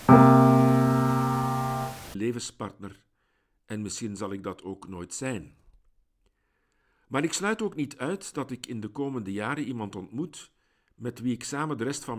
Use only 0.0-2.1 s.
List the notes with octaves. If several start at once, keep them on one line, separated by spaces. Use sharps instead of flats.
C3 A#3